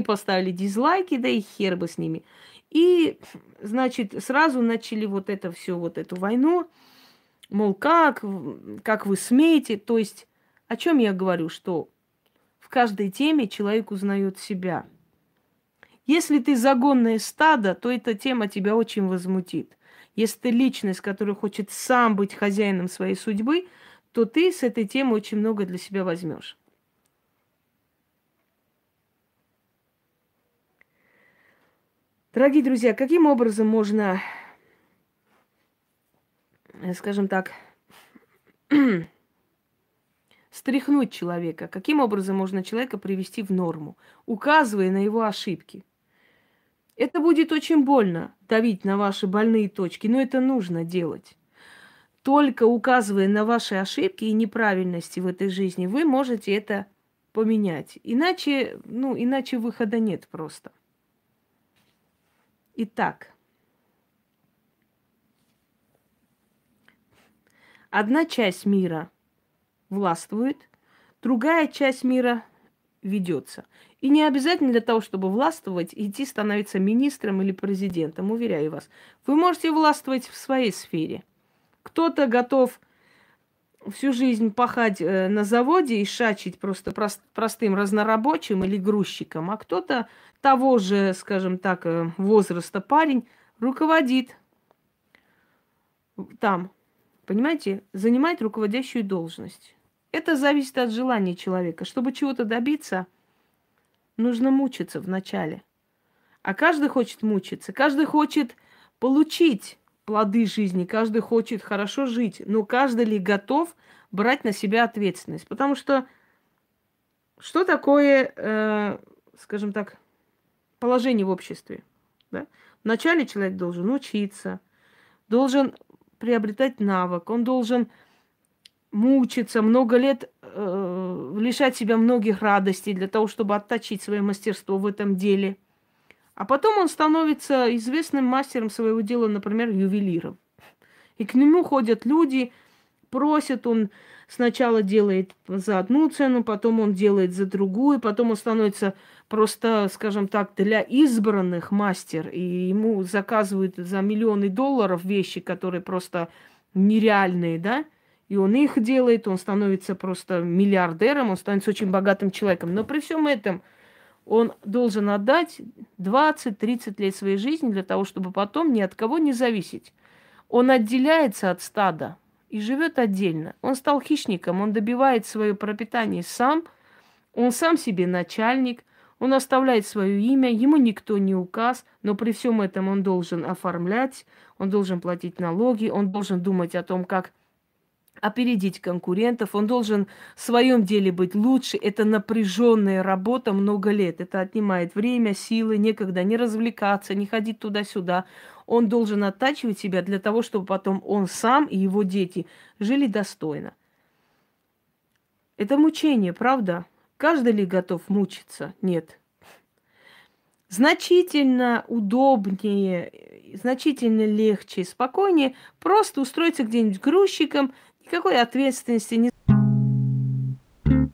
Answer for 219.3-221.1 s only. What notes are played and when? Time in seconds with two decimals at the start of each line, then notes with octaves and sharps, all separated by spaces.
219.49 C3 G#3
220.86 D2 C4